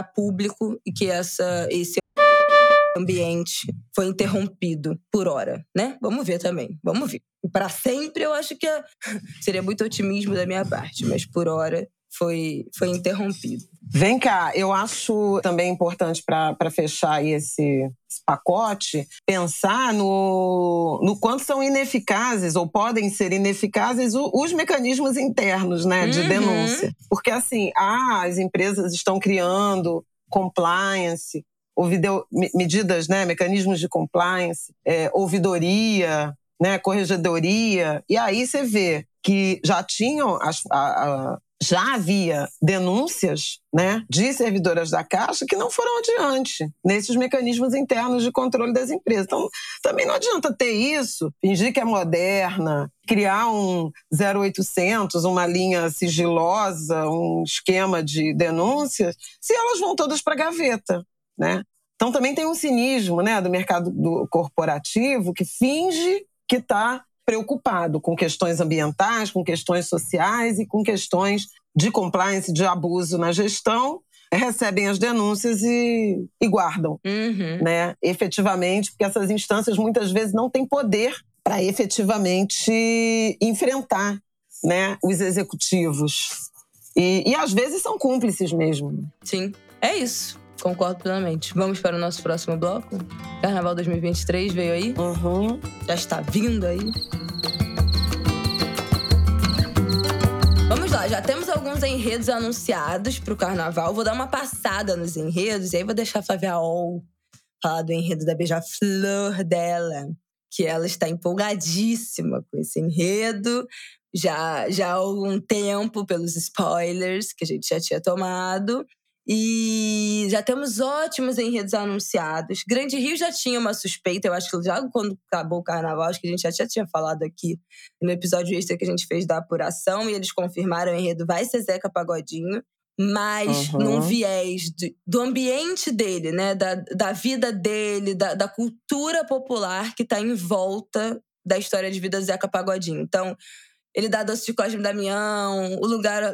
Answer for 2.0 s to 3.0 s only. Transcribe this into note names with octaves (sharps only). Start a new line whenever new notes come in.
D5
D5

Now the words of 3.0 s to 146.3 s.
ambiente foi interrompido por hora, né? Vamos ver também, vamos ver. Para sempre, eu acho que é, seria muito otimismo da minha parte, mas por hora foi, foi interrompido. Vem cá, eu acho também importante para fechar esse, esse, pacote pensar no, no quanto são ineficazes ou podem ser ineficazes os, os mecanismos internos né, de uhum. denúncia. Porque assim, ah, as empresas estão criando compliance, ouvideu, medidas, né, mecanismos de compliance, é, ouvidoria, né, corregedoria, e aí você vê que já tinham as, a, a, já havia denúncias né, de servidoras da Caixa que não foram adiante nesses mecanismos internos de controle das empresas. Então, também não adianta ter isso, fingir que é moderna, criar um 0800, uma linha sigilosa, um esquema de denúncias, se elas vão todas para a gaveta. Né? Então, também tem um cinismo né, do mercado do corporativo que finge que está preocupado com questões ambientais, com questões sociais e com questões de compliance, de abuso na gestão, recebem as denúncias e, e guardam, uhum. né? Efetivamente, porque essas instâncias muitas vezes não têm poder para efetivamente enfrentar, né, os executivos. E, e às vezes são cúmplices mesmo. Sim, é isso. Concordo plenamente. Vamos para o nosso próximo bloco? Carnaval 2023 veio aí? Uhum. Já está vindo aí. Vamos lá, já temos alguns enredos anunciados para o carnaval. Vou dar uma passada nos enredos e aí vou deixar a Flávia Ol falar do enredo da Beija-Flor dela, que ela está empolgadíssima com esse enredo. Já, já há algum tempo, pelos spoilers que a gente já tinha tomado. E já temos ótimos enredos anunciados. Grande Rio já tinha uma suspeita, eu acho que já quando acabou o carnaval, acho que a gente já tinha falado aqui no episódio extra que a gente fez da apuração, e eles confirmaram o enredo vai ser Zeca Pagodinho, mas uhum. num viés de, do ambiente dele, né? Da, da vida dele, da, da cultura popular que está em volta da história de vida do Zeca Pagodinho. Então, ele dá doce de Cosme Damião, o lugar